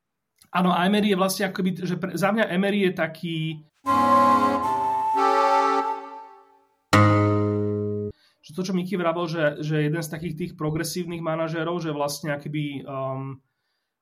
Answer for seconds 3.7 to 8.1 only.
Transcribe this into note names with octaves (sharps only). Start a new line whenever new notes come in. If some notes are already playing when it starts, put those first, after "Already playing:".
E2 G#2 C#4 C6
C3 A5
C#4 G4 A4
G#2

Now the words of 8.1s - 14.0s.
že to, čo Miky vravel, že, že jeden z takých tých progresívnych manažérov, že vlastne akoby, um,